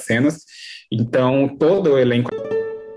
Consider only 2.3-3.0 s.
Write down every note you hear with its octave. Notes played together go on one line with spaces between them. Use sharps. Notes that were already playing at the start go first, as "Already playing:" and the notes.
A4
C#5
D5
A4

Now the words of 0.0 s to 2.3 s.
cenas. Então, todo o elenco